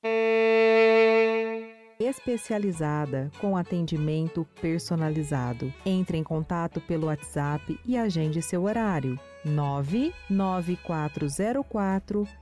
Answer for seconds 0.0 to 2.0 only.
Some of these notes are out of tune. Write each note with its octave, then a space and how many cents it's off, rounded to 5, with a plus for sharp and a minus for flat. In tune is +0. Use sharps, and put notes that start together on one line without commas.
A3 +30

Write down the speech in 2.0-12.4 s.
especializada com atendimento personalizado. Entre em contato pelo WhatsApp e agende seu horário. 99404